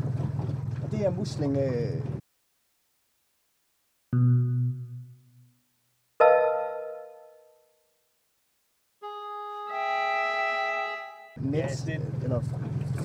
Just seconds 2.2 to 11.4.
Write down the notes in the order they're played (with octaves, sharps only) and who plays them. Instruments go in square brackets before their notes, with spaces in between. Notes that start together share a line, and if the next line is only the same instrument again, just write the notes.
[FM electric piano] B2
[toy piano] A#4 B4 D#5 F5 A5 E6
[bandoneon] G#4
[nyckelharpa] E5 [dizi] G5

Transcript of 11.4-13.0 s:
Ja, det- eller,